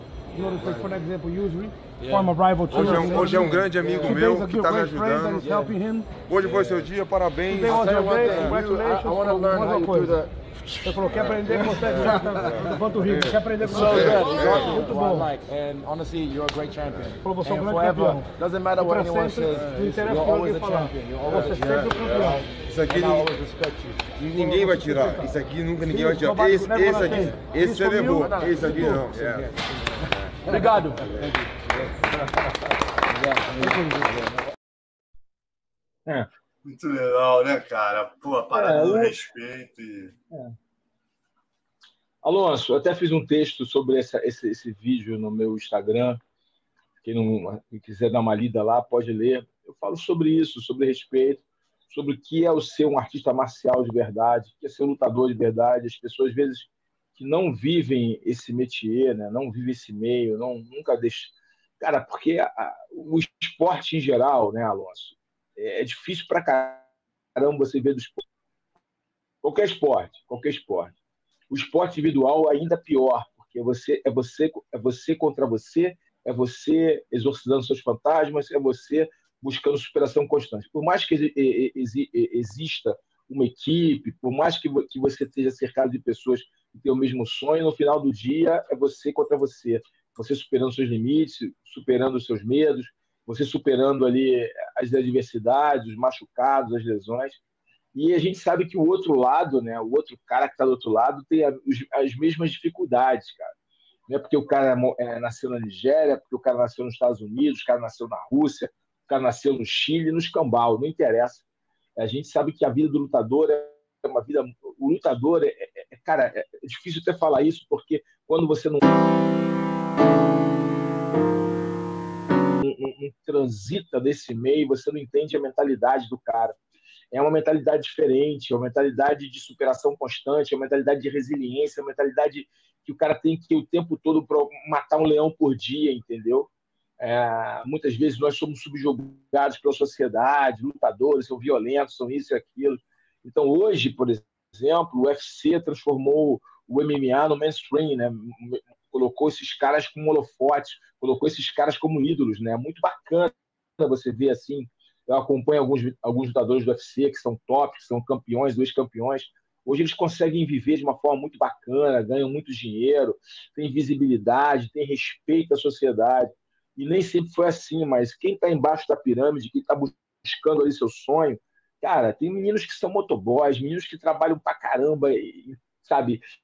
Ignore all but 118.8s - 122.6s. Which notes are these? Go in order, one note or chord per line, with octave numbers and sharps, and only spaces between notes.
E3 G3 C4
C#3 E3 A3 D4
G#2 F3 A#3
C#3 F#3 B3 D4